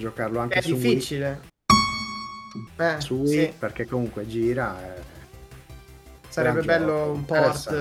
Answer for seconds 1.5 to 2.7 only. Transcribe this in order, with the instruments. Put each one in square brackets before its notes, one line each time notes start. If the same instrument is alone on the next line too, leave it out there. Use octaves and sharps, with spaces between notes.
[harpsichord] C#6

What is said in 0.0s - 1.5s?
giocarlo anche È su difficile.